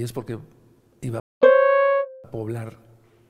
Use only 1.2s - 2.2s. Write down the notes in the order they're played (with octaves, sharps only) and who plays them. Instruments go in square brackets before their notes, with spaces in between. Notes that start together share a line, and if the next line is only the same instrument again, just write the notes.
[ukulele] C5 [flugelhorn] C#5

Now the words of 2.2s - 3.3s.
a poblar